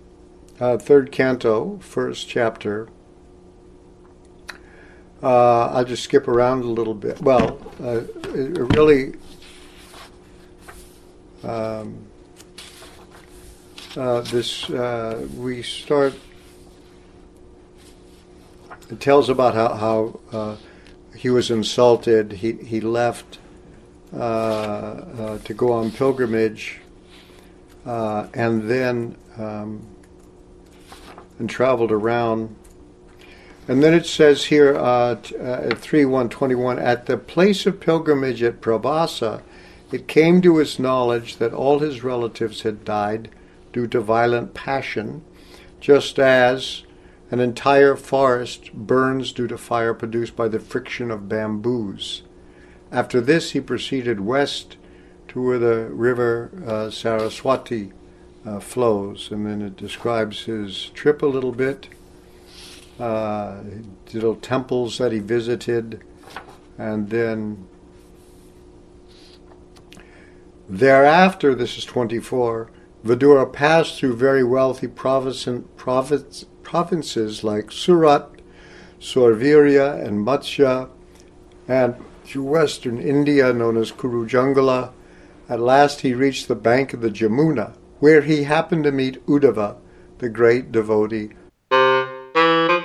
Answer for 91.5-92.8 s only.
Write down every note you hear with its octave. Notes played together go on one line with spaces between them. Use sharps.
C3
E3
F3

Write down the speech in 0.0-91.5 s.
uh, third canto, first chapter, uh, I'll just skip around a little bit. Well, uh, it really um, uh, this uh, we start. It tells about how, how uh, he was insulted. He he left uh, uh, to go on pilgrimage, uh, and then um, and traveled around. And then it says here at three one twenty one at the place of pilgrimage at Prabhasa it came to his knowledge that all his relatives had died due to violent passion, just as an entire forest burns due to fire produced by the friction of bamboos. After this, he proceeded west to where the river uh, Saraswati uh, flows, and then it describes his trip a little bit, uh, little temples that he visited, and then Thereafter, this is 24, Vidura passed through very wealthy province, province, provinces like Surat, Sorvirya, and Matsya, and through western India, known as Kurujangala. At last he reached the bank of the Jamuna, where he happened to meet Uddhava, the great devotee